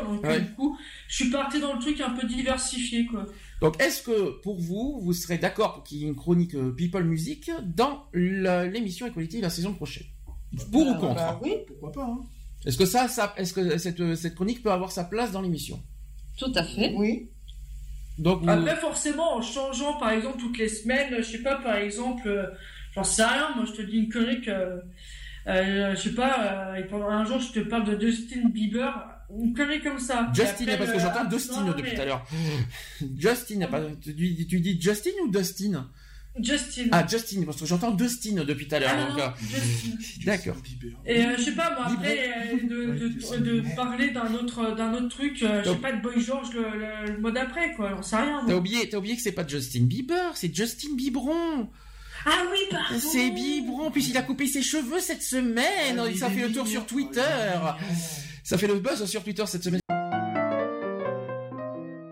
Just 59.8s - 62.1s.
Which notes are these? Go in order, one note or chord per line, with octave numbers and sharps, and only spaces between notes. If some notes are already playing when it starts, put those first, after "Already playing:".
F3 F5
A2 F#5
D4 E5
C#5
A#3 D5
G3 D5
C#5
B2 C5
B2 C5
C4
D#5
E3